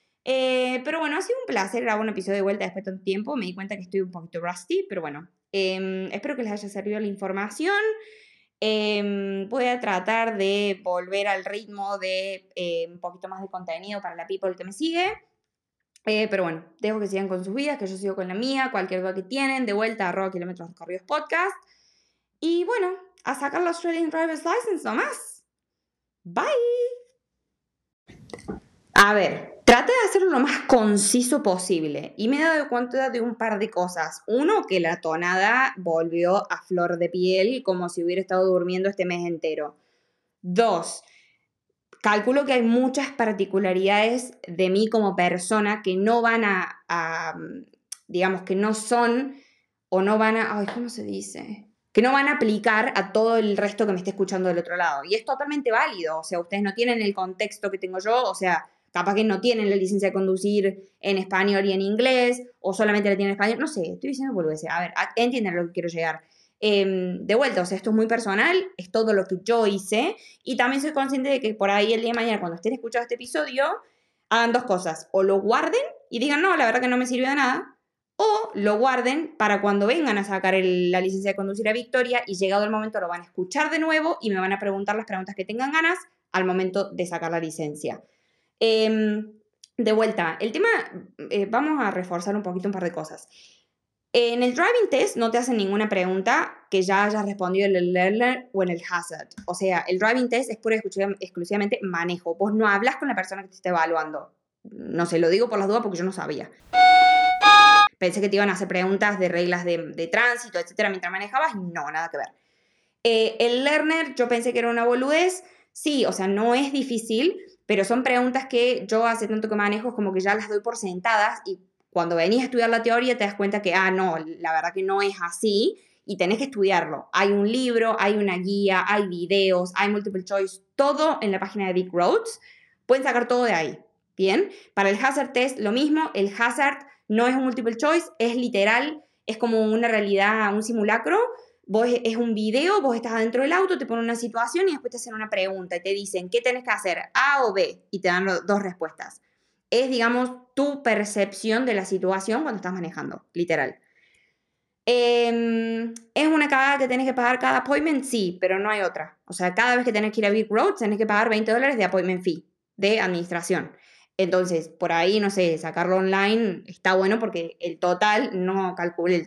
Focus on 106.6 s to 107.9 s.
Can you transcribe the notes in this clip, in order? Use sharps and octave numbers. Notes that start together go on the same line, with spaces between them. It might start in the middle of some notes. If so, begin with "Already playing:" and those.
F#5
G#5 D#6